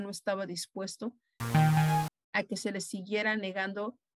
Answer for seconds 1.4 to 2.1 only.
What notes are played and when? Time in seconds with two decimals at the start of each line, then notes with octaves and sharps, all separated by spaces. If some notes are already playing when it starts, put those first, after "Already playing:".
Already playing: A#2
1.54 D#3 G5
1.77 D#3 G#5
1.88 G#5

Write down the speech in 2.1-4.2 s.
a que se le siguiera negando